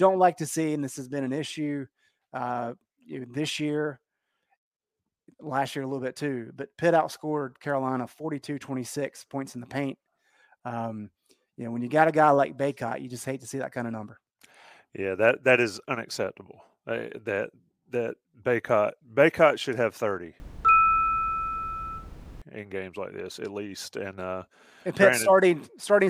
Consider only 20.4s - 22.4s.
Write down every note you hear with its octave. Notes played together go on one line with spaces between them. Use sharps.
E6 D#7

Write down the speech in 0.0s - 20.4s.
don't like to see, and this has been an issue uh, this year, last year a little bit too, but Pitt outscored Carolina 42 26 points in the paint. Um, you know, when you got a guy like Bacot, you just hate to see that kind of number. Yeah, that that is unacceptable. Uh, that that Bacot Bacot should have 30